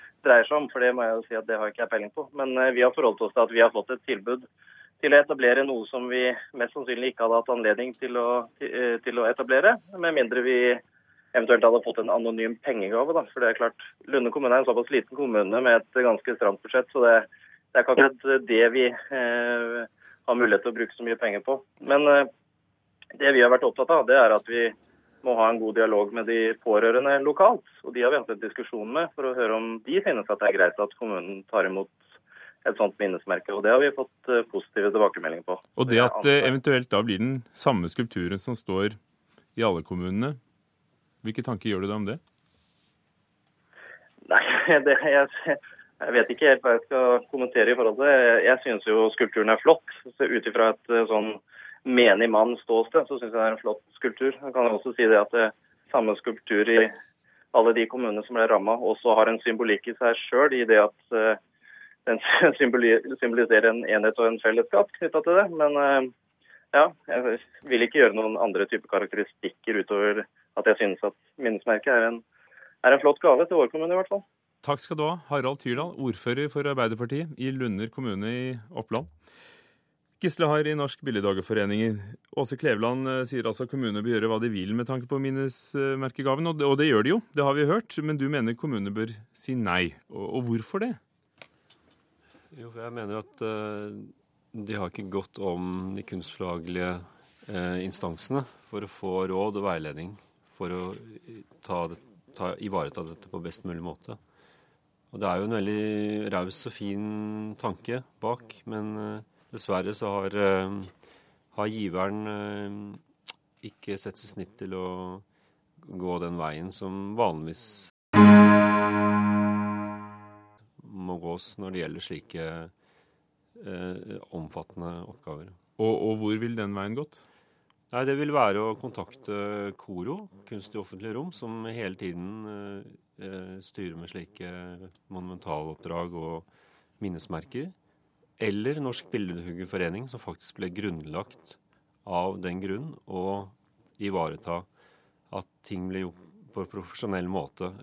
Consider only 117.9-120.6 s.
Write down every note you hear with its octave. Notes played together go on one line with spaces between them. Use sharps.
G#2 G#3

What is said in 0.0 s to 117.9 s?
dreier seg om. For det må jeg jo si at det har ikke jeg peiling på. Men eh, vi har forholdt oss til at vi har fått et tilbud til å etablere noe som vi mest sannsynlig ikke hadde hatt anledning til å, eh, til å etablere, med mindre vi eventuelt hadde fått en anonym pengegave. Da. For det er klart, Lunde kommune er en såpass liten kommune med et ganske stramt budsjett, så det, det er ikke akkurat det vi eh, har mulighet til å bruke så mye penger på. Men eh, det vi har vært opptatt av, det er at vi må ha en god dialog med de pårørende lokalt. Og de har vi hatt en diskusjon med for å høre om de finnes at det er greit at kommunen tar imot et sånt minnesmerke. og Det har vi fått eh, positive tilbakemeldinger på. Og det at det eventuelt da blir den samme skulpturen som står i alle kommunene, hvilke tanker gjør du deg om det? Nei, det, jeg, jeg, vet ikke helt hva jeg skal kommentere i forhold til det. Jeg synes jo skulpturen er flott. Så Ut ifra et eh, sånn menig mann-ståsted, så synes jeg det er en flott skulptur. Jeg kan også si det at det samme skulptur i alle de kommunene som ble ramma, også har en symbolikk i seg sjøl, i det at eh, den symboliserer en enhet og en fellesskap knytta til det. Men eh, ja, jeg vil ikke gjøre noen andre typer karakteristikker utover at jeg synes at minnesmerket er en, er en flott gave til vår kommune, i hvert fall. Takk skal du ha, Harald Tyrdal, ordfører for Arbeiderpartiet i Lunder kommune i Oppland. Gisle har i Norsk Billeddagerforening. Åse Kleveland eh, sier altså kommunene bør gjøre hva de vil med tanke på minnesmerkegaven, og det, og det gjør de jo, det har vi hørt. Men du mener kommunene bør si nei. Og, og hvorfor det? Jo, for jeg mener at uh, de har ikke gått om de kunstfaglige uh, instansene for å få råd og veiledning for å ta, ta, ivareta dette på best mulig måte. Og det er jo en veldig raus og fin tanke bak, men dessverre så har, har giveren ikke sett seg snitt til å gå den veien som vanligvis